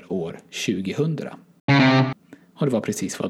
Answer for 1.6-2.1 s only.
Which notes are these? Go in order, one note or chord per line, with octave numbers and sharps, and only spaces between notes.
C#3
C3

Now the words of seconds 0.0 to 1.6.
år 2000.